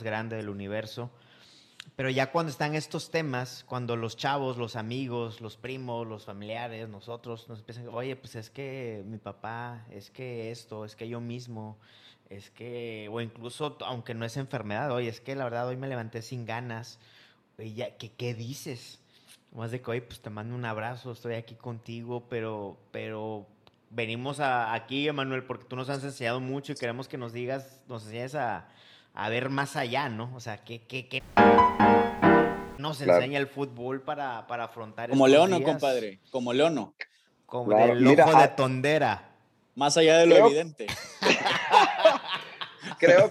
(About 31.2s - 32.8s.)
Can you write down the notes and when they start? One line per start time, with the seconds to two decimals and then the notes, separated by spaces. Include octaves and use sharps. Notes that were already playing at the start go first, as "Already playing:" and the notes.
31.37 G#2 G3 A#3 G#5
31.58 B5
31.80 G#2 G3 A#3 G#5
32.22 G2 E3 G3 A#3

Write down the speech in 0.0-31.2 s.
grande del universo. Pero ya cuando están estos temas, cuando los chavos, los amigos, los primos, los familiares, nosotros nos empiezan, oye, pues es que mi papá, es que esto, es que yo mismo, es que, o incluso, aunque no es enfermedad, oye, es que la verdad hoy me levanté sin ganas, oye, ya, ¿qué, ¿qué dices? Más de que, oye, pues te mando un abrazo, estoy aquí contigo, pero, pero venimos a, aquí, Emanuel, porque tú nos has enseñado mucho y queremos que nos digas, nos enseñes a, a ver más allá, ¿no? O sea, ¿qué, qué, qué